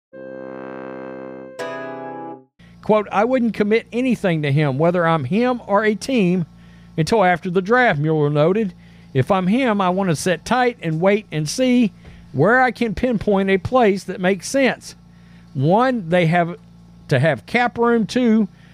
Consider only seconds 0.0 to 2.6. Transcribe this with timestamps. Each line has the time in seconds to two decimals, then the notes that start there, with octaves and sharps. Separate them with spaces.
0.14 C2 C5
1.59 C3 E3 D4 G#4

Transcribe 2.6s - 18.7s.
Quote, I wouldn't commit anything to him, whether I'm him or a team, until after the draft, Mueller noted. If I'm him, I want to sit tight and wait and see where I can pinpoint a place that makes sense. One, they have to have cap room. Two,